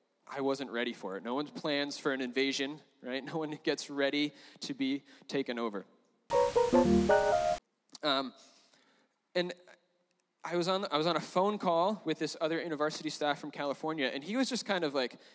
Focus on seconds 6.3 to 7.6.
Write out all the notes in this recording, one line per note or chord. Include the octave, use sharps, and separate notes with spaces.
B4 C#5 A#5
A#4 B4 A#5
B3 F4 C5 C#5 A5
D#2 G3 A#3 F4
G#4 D5 D#5 G5 A#5 F#6
D#5 F5